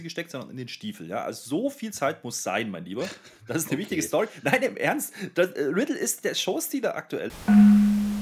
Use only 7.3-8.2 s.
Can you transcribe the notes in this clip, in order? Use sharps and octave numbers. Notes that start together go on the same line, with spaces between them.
G#3